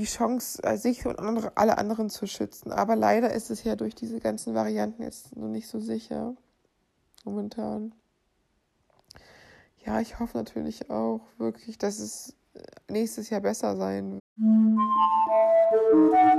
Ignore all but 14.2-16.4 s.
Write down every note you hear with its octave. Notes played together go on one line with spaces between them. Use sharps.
A3
C6
A5
E5
A4
D#4
F#5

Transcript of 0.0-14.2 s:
Chance, äh, sich und andere, alle anderen zu schützen. Aber leider ist es ja durch diese ganzen Varianten jetzt noch nicht so sicher momentan. Ja, ich hoffe natürlich auch wirklich, dass es nächstes Jahr besser sein